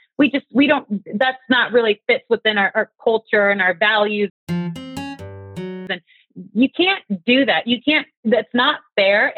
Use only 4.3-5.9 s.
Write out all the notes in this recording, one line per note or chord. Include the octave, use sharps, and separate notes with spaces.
F3
C4
C#4
G2
F#3